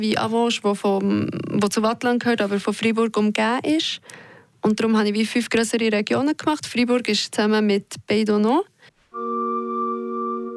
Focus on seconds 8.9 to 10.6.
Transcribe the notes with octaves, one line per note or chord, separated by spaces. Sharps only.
A#3 F#4 A#4 D6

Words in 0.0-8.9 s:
wie Avos, wo, vom, wo zu Wattland gehört, aber von Freiburg umgeben ist. Und darum habe ich wie fünf größere Regionen gemacht. Freiburg ist zusammen mit Beidonau.